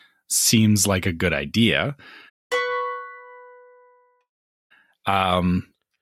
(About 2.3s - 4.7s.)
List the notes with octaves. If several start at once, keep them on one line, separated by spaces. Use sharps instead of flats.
B4 C#6